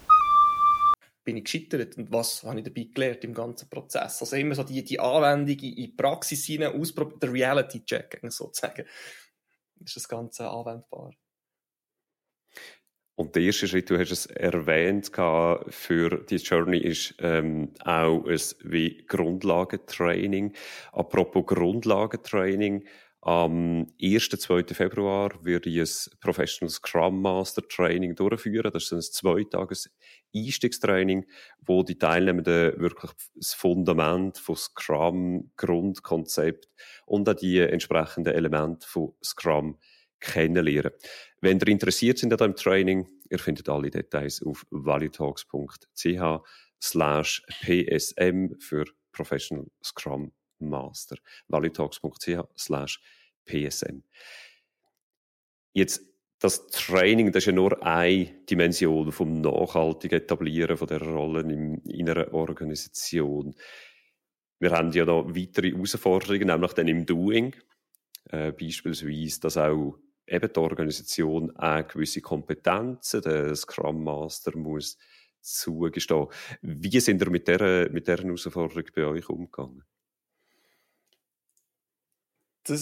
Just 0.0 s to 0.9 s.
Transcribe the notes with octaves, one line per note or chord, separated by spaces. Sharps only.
D#6
D6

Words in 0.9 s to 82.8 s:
bin ich gescheitert? Und was habe ich dabei gelernt im ganzen Prozess? Also immer so die, die Anwendung in die Praxis hinein, ausprobieren, der Reality-Check sozusagen. Ist das Ganze anwendbar? Und der erste Schritt, du hast es erwähnt, für die Journey ist ähm, auch ein wie Grundlagentraining. Apropos Grundlagentraining, am 1. 2. Februar würde ich ein Professional Scrum Master Training durchführen. Das ist ein zweitages Einstiegstraining, wo die Teilnehmenden wirklich das Fundament von Scrum, Grundkonzept und auch die entsprechenden Elemente von Scrum kennenlernen. Wenn ihr interessiert sind an diesem Training, ihr findet alle Details auf valuetalks.ch slash psm für Professional Scrum Master. valuetalks.ch slash psm. Jetzt, das Training, das ist ja nur eine Dimension vom nachhaltigen Etablieren von der Rollen in, in einer Organisation. Wir haben ja noch weitere Herausforderungen, nämlich dann im Doing. Äh, beispielsweise, dass auch eben die Organisation auch gewisse Kompetenzen, der Scrum Master muss zugestehen. Wie sind ihr mit dieser, mit dieser Herausforderung bei euch umgegangen? Das